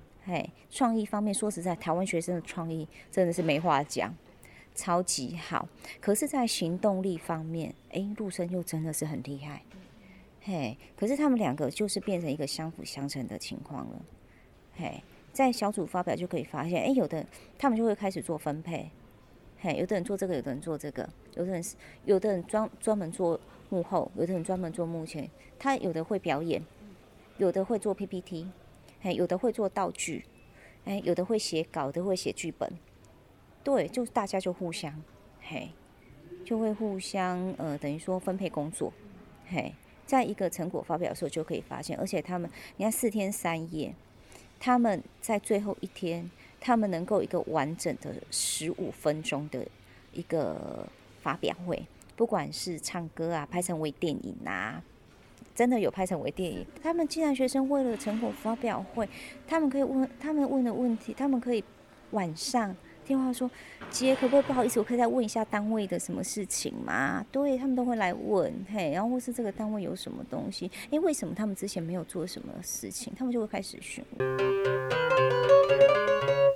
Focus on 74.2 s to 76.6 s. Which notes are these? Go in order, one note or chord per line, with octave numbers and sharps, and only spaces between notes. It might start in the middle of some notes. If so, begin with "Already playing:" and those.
Already playing: C3
G3
C3
D#3 B4
C5
C3
B4
G3
C#5
D5
C#3 C#5
C#5
D5
G#3
C#5
C#3
C#5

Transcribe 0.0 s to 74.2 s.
嘿，创意方面说实在，台湾学生的创意真的是没话讲，超级好。可是，在行动力方面，哎，陆生又真的是很厉害。嘿，可是他们两个就是变成一个相辅相成的情况了。嘿，在小组发表就可以发现，哎，有的他们就会开始做分配。嘿，有的人做这个，有的人做这个，有的人是有的人专专门做幕后，有的人专门做幕前。他有的会表演，有的会做 PPT。哎，有的会做道具，哎，有的会写稿，有的会写剧本，对，就大家就互相，嘿，就会互相呃，等于说分配工作，嘿，在一个成果发表的时候就可以发现，而且他们，你看四天三夜，他们在最后一天，他们能够一个完整的十五分钟的一个发表会，不管是唱歌啊，拍成微电影啊。真的有拍成微电影。他们既然学生为了成果发表会，他们可以问他们问的问题，他们可以晚上电话说：“姐，可不可以不好意思，我可以再问一下单位的什么事情吗？”对他们都会来问，嘿，然后或是这个单位有什么东西？诶为什么他们之前没有做什么事情，他们就会开始询，